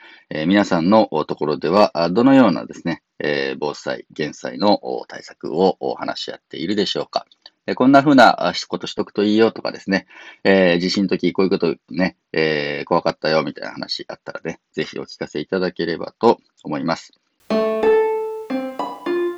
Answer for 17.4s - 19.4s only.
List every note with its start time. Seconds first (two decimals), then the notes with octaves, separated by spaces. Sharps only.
17.50 A3
17.83 A4
18.50 C4
18.79 B5
19.06 F4